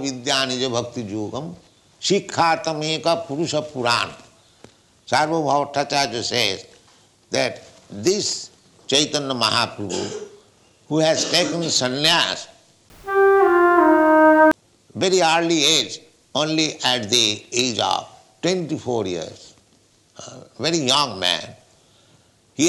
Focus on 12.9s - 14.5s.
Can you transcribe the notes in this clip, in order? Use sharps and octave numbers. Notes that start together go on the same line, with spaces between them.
G4
F4
D#4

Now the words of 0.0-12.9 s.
Vidya Nija Bhakti Yogam Shikkhartam Eka Purusha Puran. Sarvabhauma Bhattacharya says that this Chaitanya Mahaprabhu, who has taken sannyas